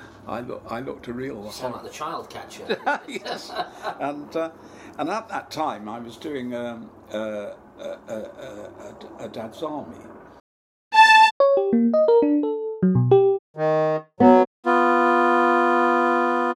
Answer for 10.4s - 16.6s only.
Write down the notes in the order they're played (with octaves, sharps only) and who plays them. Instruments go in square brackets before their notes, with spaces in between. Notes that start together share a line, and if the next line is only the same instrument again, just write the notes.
[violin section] A5
[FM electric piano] C#5
G4
A#3
D#5
A#4
D4
A4
F#3
B2
G4
[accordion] D#3
[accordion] F#3 [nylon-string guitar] B3
[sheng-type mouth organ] B3 F4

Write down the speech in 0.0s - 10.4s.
I look, I looked a real. You sound like the child catcher. yes, and uh, and at that time I was doing um, uh, a, a, a, a, a Dad's Army,